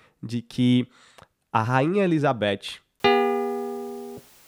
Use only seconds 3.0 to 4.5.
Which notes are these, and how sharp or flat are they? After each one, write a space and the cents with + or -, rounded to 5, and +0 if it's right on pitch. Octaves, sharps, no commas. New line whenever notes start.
B3 -45 G4 +45